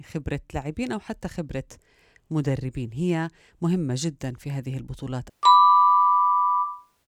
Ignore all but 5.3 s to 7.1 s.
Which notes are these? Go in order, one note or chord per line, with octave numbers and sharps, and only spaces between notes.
B5 D6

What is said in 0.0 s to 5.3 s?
خبرة لاعبين أو حتى خبرة مدربين. هي مهمة جدا في هذه البطولات